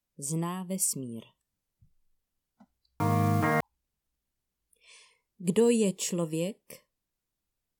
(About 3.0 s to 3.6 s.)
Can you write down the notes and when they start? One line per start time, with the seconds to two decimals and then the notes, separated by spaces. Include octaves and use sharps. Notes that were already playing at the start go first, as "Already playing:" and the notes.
Already playing: G#2 D#3 A#3
3.43 D#3 A#3